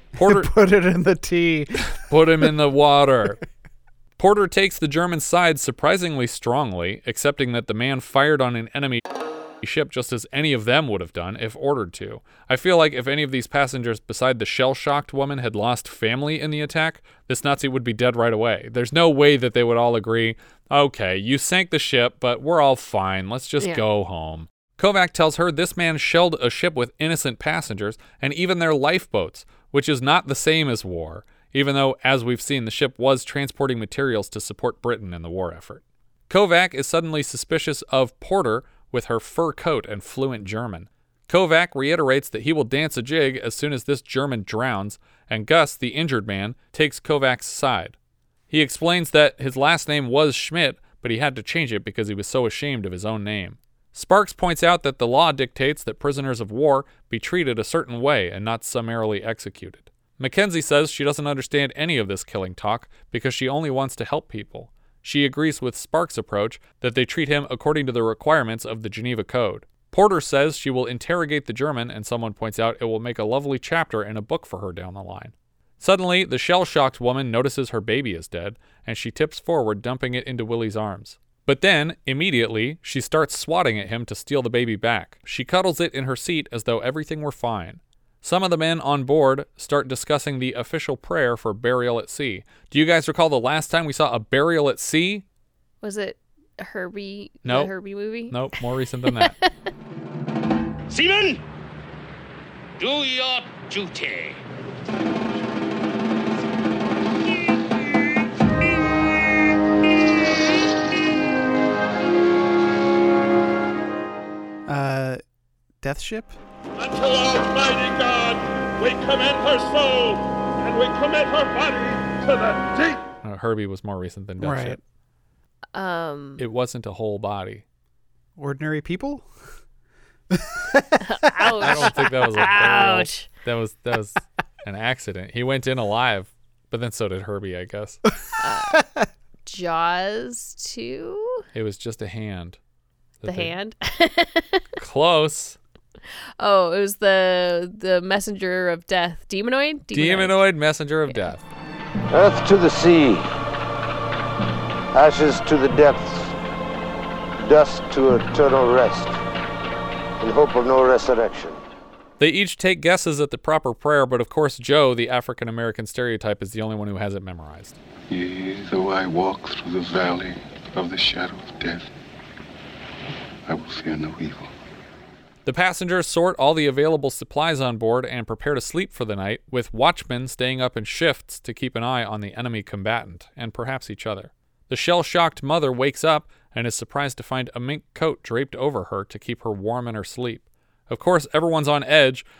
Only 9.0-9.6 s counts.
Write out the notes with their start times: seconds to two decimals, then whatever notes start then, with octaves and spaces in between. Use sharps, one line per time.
9.05 F#3
9.10 C#3
9.15 C4
9.20 D#3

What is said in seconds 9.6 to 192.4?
ship just as any of them would have done if ordered to. I feel like if any of these passengers beside the shell shocked woman had lost family in the attack, this Nazi would be dead right away. There's no way that they would all agree, okay, you sank the ship, but we're all fine. Let's just Yeah. go home. Kovac tells her this man shelled a ship with innocent passengers and even their lifeboats, which is not the same as war, even though, as we've seen, the ship was transporting materials to support Britain in the war effort. Kovac is suddenly suspicious of Porter with her fur coat and fluent German. Kovac reiterates that he will dance a jig as soon as this German drowns, and Gus, the injured man, takes Kovac's side. He explains that his last name was Schmidt, but he had to change it because he was so ashamed of his own name. Sparks points out that the law dictates that prisoners of war be treated a certain way and not summarily executed. Mackenzie says she doesn't understand any of this killing talk because she only wants to help people. She agrees with Sparks' approach that they treat him according to the requirements of the Geneva Code. Porter says she will interrogate the German, and someone points out it will make a lovely chapter in a book for her down the line. Suddenly, the shell shocked woman notices her baby is dead, and she tips forward, dumping it into Willie's arms. But then, immediately, she starts swatting at him to steal the baby back. She cuddles it in her seat as though everything were fine. Some of the men on board start discussing the official prayer for burial at sea. Do you guys recall the last time we saw a burial at sea? Was it Herbie? Nope. Herbie movie? Nope, more recent than that. Seaman, do your duty. Uh, Death Ship? Unto Almighty God, we commit her soul and we commit her body to the deep. Uh, Herbie was more recent than Death Right. Ship. Um, It wasn't a whole body. Ordinary People? ouch. I don't think that was a burial. Ouch. That was that was an accident. He went in alive, but then so did Herbie, I guess. Jaws 2? It was just a hand. that The they- hand? Close. Oh, it was the the messenger of death. Demonoid? Demonoid messenger of death. Earth to the sea, ashes to the depths, dust to eternal rest, in hope of no resurrection. They each take guesses at the proper prayer, but of course Joe, the African American stereotype, is the only one who has it memorized. Yea, though I walk through the valley of the shadow of death, I will fear no evil. The passengers sort all the available supplies on board and prepare to sleep for the night, with watchmen staying up in shifts to keep an eye on the enemy combatant, and perhaps each other. The shell shocked mother wakes up and is surprised to find a mink coat draped over her to keep her warm in her sleep. Of course, everyone's on edge